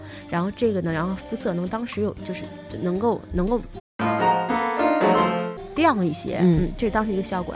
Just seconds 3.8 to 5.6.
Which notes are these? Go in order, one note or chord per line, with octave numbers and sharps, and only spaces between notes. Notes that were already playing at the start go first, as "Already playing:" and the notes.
A2 F4 D#5
F3 G#3 F#4 A#5
A#3 B3 A4
D4 D#4 F4
F3 F#3 G#3 A3 D#4 F#4
F3 A3 C6 E6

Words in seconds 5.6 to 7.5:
亮一些，嗯。嗯，这是当时一个效果。